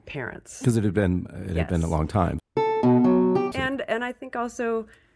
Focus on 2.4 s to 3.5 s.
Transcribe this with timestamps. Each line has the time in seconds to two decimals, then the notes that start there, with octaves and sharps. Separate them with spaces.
2.57 A4
2.83 B2
3.04 F#3
3.35 G4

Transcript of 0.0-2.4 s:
parents. because it had been it had been a long time.